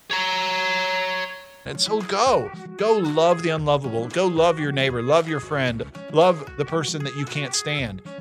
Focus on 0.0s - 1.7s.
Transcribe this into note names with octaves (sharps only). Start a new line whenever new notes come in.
C#5 A#5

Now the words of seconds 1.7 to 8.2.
And so go, go love the unlovable. Go love your neighbor, love your friend, love the person that you can't stand.